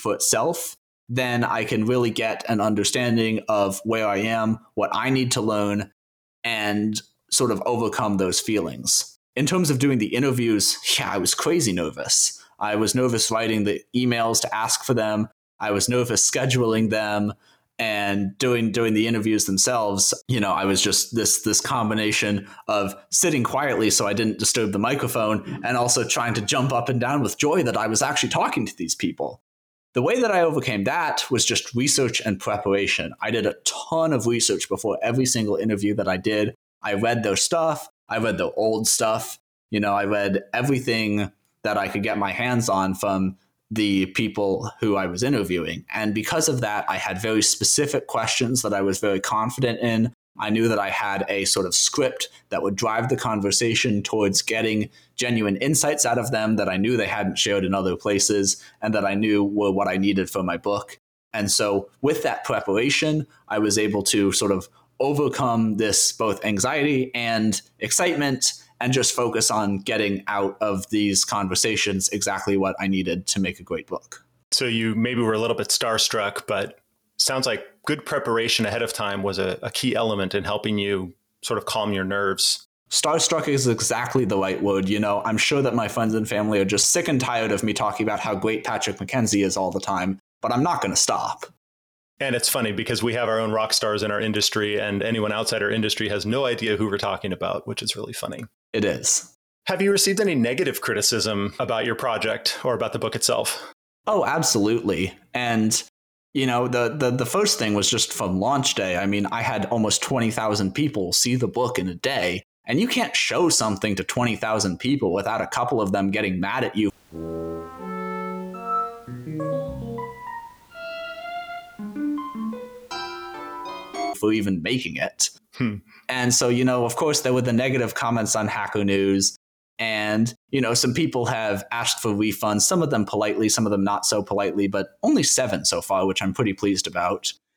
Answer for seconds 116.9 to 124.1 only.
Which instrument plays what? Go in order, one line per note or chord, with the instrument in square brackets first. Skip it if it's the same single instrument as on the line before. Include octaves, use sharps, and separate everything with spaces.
[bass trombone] E2 [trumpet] C4
[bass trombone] F#3 [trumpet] A4
[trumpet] A#3 [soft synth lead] E6
[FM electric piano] B2
D#3
C#5
C4
C2
A#3
B5
A#5
[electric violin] E5 F6
F5
[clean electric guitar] G#3
D4
C6
A3
B4
[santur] F4 [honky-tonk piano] G5 B5 [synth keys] E6 F6 G6
[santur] D4 B4 [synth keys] A4
[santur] F#3 E5 [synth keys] C6 D#6
[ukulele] D#4 E4 F5 [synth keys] G4 C#6 C#7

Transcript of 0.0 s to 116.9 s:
for itself, then I can really get an understanding of where I am, what I need to learn, and sort of overcome those feelings. In terms of doing the interviews, yeah, I was crazy nervous. I was nervous writing the emails to ask for them. I was nervous scheduling them and doing doing the interviews themselves. You know, I was just this this combination of sitting quietly so I didn't disturb the microphone and also trying to jump up and down with joy that I was actually talking to these people. The way that I overcame that was just research and preparation. I did a ton of research before every single interview that I did. I read their stuff. I read the old stuff. You know, I read everything that I could get my hands on from the people who I was interviewing. And because of that, I had very specific questions that I was very confident in. I knew that I had a sort of script that would drive the conversation towards getting genuine insights out of them that I knew they hadn't shared in other places and that I knew were what I needed for my book. And so, with that preparation, I was able to sort of overcome this both anxiety and excitement and just focus on getting out of these conversations exactly what I needed to make a great book. So you maybe were a little bit starstruck, but sounds like good preparation ahead of time was a, a key element in helping you sort of calm your nerves. Starstruck is exactly the right word. You know, I'm sure that my friends and family are just sick and tired of me talking about how great Patrick McKenzie is all the time, but I'm not going to stop. And it's funny because we have our own rock stars in our industry, and anyone outside our industry has no idea who we're talking about, which is really funny. It is. Have you received any negative criticism about your project or about the book itself? Oh, absolutely. And you know, the, the the first thing was just from launch day. I mean, I had almost 20,000 people see the book in a day, and you can't show something to 20,000 people without a couple of them getting mad at you